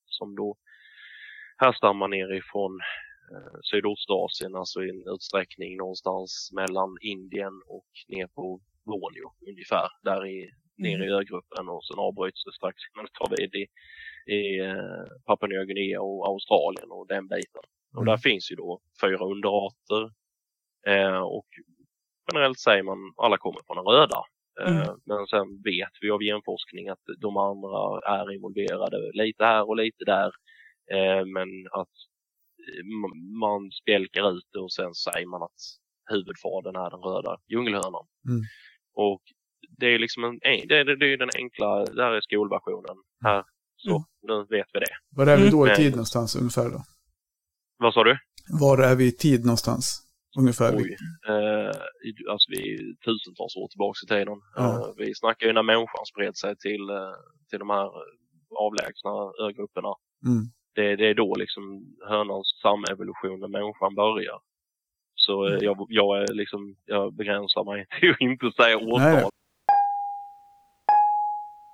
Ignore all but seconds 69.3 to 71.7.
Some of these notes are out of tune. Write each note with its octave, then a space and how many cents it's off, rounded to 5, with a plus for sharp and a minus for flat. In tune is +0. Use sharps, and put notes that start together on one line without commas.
G#5 -45
G#5 +5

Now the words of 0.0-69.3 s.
som då härstammar nerifrån eh, Sydostasien, alltså i en utsträckning någonstans mellan Indien och ner på Borneo ungefär, där i, nere i ögruppen och sen avbryts det strax innan det tar vid i, i eh, Papua Nya Guinea och Australien och den biten. Och Mm. där finns ju då fyra underarter eh, och generellt säger man alla kommer från den röda. Eh, Mm. Men sen vet vi av genforskning att de andra är involverade lite här och lite där. Eh, men att eh, man spjälkar ut det och sen säger man att huvudfadern är den röda djungelhönan. Mm. Och det är liksom en, det, är- det är den enkla, där är skolversionen. Här, så Mm. nu vet vi det. Var är vi då i Mm. tid någonstans ungefär då? Vad sa du? Var är vi i tid någonstans? Ungefär. Oj. Eh, alltså vi är tusentals år tillbaka i tiden. Ja. Eh, vi snackar ju när människan spred sig till, eh, till de här avlägsna ögrupperna. Mm. Det, det är då liksom hönans samevolution när människan börjar. Så Mm. eh, jag, jag, är liksom, jag begränsar mig till att inte säga Nej, årtal